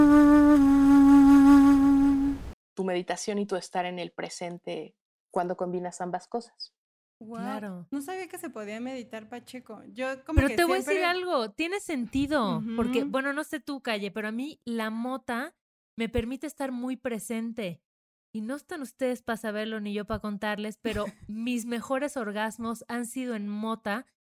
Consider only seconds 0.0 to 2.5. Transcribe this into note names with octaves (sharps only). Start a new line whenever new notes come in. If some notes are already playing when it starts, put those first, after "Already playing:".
Already playing: D4
C#4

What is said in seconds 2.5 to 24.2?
tu meditación y tu estar en el presente cuando combinas ambas cosas. Claro. No sabía que se podía meditar Pacheco. Yo como Pero te voy a decir algo, tiene sentido, porque bueno, no sé tú, Calle, pero a mí la mota me permite estar muy presente. Y no están ustedes para saberlo ni yo para contarles, pero mis mejores orgasmos han sido en mota